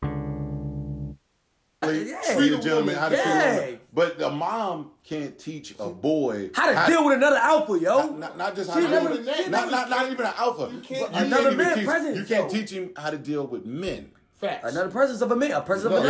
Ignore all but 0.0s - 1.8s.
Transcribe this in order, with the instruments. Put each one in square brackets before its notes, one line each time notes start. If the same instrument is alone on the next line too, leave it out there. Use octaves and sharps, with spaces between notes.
[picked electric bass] C#2 D3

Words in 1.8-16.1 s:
woman. Yeah. treat a gentleman, how to treat a woman. But the mom can't teach a boy How to deal with another alpha, yo. Not, not, not just how She to deal with she not, not, not even an alpha. You can't- can't, Another man teach, presence, You can't yo. teach him how to deal with men. Facts. Another presence of a man, a presence of Yeah.